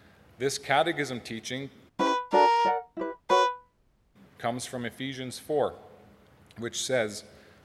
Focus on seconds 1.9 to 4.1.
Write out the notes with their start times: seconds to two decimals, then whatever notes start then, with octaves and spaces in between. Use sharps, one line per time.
1.99 C#4 E4 G4 B4 C5
2.33 D4 F#4 A4 A#4 D5
2.65 A#4 D5 F#5
2.97 E4 G4 B4
3.30 F#4 A#4 B4 C#5 F#5